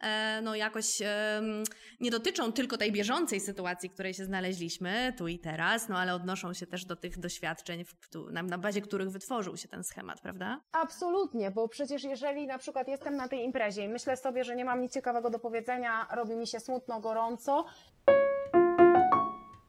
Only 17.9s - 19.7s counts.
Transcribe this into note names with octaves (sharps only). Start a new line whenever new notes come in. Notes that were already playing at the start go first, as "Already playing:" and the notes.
C#5
F4
F4
F#5
C#6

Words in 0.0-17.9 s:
no jakoś nie dotyczą tylko tej bieżącej sytuacji, której się znaleźliśmy tu i teraz, no ale odnoszą się też do tych doświadczeń, na, na bazie których wytworzył się ten schemat, prawda? Absolutnie, bo przecież jeżeli na przykład jestem na tej imprezie i myślę sobie, że nie mam nic ciekawego do powiedzenia, robi mi się smutno, gorąco,